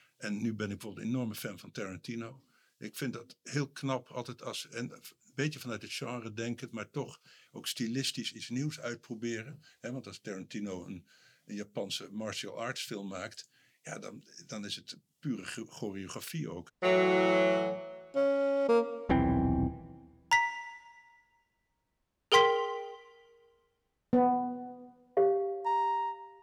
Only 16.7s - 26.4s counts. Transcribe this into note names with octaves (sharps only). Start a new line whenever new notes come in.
A2 E3 F#3
C#4
A#3
D#1 B1 E3 C4
A#5 B6
G#4 A#4 G5 C6 B6 G7
B3
G4 C#5 F5
A#5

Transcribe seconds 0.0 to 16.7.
En nu ben ik bijvoorbeeld een enorme fan van Tarantino. Ik vind dat heel knap altijd als, en een beetje vanuit het genre denkend, maar toch ook stilistisch iets nieuws uitproberen. Hè, want als Tarantino een, een Japanse martial arts film maakt, ja, dan, dan is het pure choreografie ook.